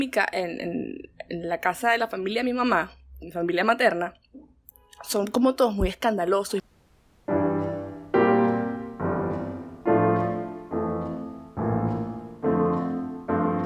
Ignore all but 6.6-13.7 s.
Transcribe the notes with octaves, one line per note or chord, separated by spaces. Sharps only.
G2 E3 G3 D4
A#2 G3 C4 G4 A#4
G1 F2 E3 G3
A2 F3 A3 D4 F4
F2 E3 A3
A#1 A2 E3 A#3 F4
F2 D3 F3 A3 C4
G2 F3 A3 C4